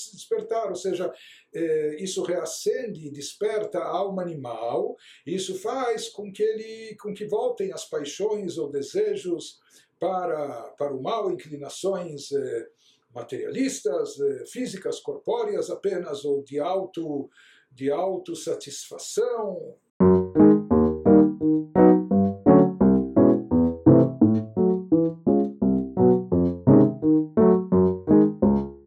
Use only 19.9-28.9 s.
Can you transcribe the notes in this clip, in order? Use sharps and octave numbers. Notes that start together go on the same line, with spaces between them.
F#2
D#3 G#3
D#2
D#3 G3 A#3 D#4
D#3
F#3 B3 D#4
G2
D3 F#3 A3 C#4
C2
B2 G#3 C#4 E4
E2
C3 E3 A3 C4
A2
F#3 A3
E3
G#3 C#4 F4
C2
B2 F#3
F2
C3 D#3 G#3 C#4
D#3
F#3 A3
F#2
D#3 G#3
C#2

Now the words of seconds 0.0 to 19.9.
se despertar, ou seja, eh, isso reacende, desperta a alma animal, e isso faz com que ele, com que voltem as paixões ou desejos para, para o mal, inclinações eh, materialistas, eh, físicas, corpóreas apenas, ou de auto de autossatisfação,